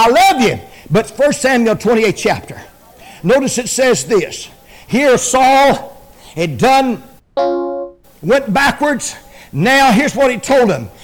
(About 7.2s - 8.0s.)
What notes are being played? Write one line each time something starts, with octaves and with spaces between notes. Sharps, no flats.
C#4 F4